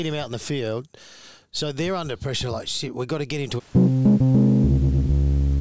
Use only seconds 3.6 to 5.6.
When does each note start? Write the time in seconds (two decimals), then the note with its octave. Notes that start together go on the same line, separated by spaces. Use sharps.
3.75 C3 F#3
4.05 G#3
4.20 C3
4.34 G#3
4.64 C#2
5.09 C#2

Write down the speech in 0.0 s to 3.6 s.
him out in the field. So they're under pressure. Like shit, we've got to get into